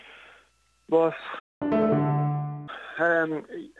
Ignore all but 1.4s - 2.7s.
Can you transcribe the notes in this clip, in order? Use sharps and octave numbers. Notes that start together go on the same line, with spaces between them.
D4
A3
A3
D3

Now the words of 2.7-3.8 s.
euh,